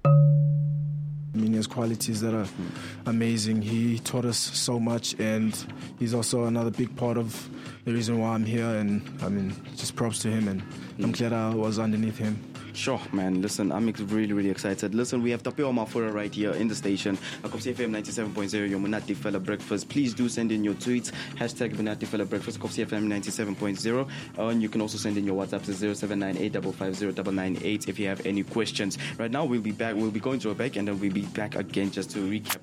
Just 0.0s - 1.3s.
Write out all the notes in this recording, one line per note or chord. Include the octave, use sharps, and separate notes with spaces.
D3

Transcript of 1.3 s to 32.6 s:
I mean, he has qualities that are amazing. He taught us so much, and he's also another big part of the reason why I'm here. And I mean, just props to him, and I'm mm. glad I was underneath him. Sure, man. Listen, I'm really, really excited. Listen, we have Tapiwa Mafura right here in the station. Kovsie FM 97.0, your Monate Fela Breakfast. Please do send in your tweets. Hashtag Monate Fela Breakfast, Kovsie FM 97.0. Uh, and you can also send in your WhatsApp to 0798 if you have any questions. Right now, we'll be back. We'll be going to a break and then we'll be back again just to recap.